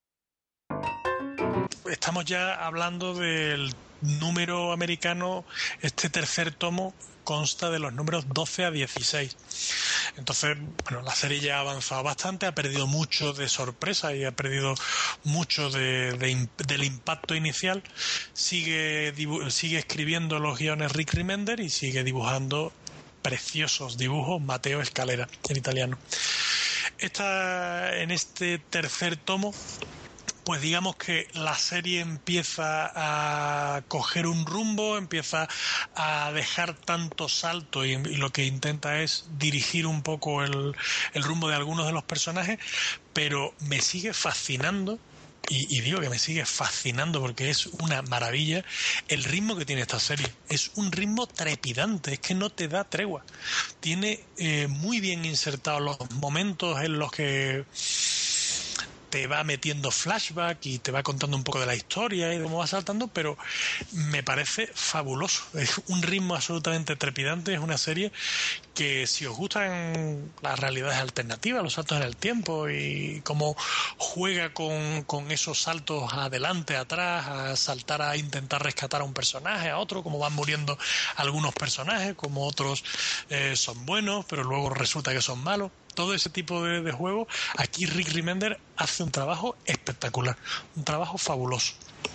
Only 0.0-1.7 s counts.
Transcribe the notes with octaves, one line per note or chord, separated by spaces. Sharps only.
G1
A#5 E7
F#4 C5 C6 G6 A6 E7
C#4
F#2 B2 E4 A4 D7
C3 F#3 G3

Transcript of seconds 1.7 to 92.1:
estamos ya hablando del número americano, este tercer tomo consta de los números 12 a 16. Entonces, bueno, la serie ya ha avanzado bastante, ha perdido mucho de sorpresa y ha perdido mucho de, del impacto inicial. Sigue, sigue escribiendo los guiones Rick Remender y sigue dibujando preciosos dibujos Mateo Escalera en italiano. Esta, en este tercer tomo pues digamos que la serie empieza a coger un rumbo, empieza a dejar tanto salto y, lo que intenta es dirigir un poco el, rumbo de algunos de los personajes, pero me sigue fascinando y, digo que me sigue fascinando porque es una maravilla el ritmo que tiene esta serie. Es un ritmo trepidante, es que no te da tregua. Tiene eh, muy bien insertados los momentos en los que te va metiendo flashback y te va contando un poco de la historia y de cómo va saltando, pero me parece fabuloso. Es un ritmo absolutamente trepidante, es una serie que si os gustan las realidades alternativas, los saltos en el tiempo y cómo juega con, esos saltos adelante, atrás, a saltar a intentar rescatar a un personaje, a otro, cómo van muriendo algunos personajes, como otros eh, son buenos, pero luego resulta que son malos todo ese tipo de, de juegos, aquí Rick Remender hace un trabajo espectacular, un trabajo fabuloso.